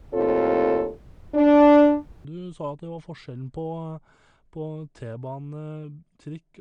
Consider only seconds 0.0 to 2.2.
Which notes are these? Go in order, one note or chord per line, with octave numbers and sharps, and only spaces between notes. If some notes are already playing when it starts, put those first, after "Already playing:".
D#2 A2 C4 F4 A4 C#5
D4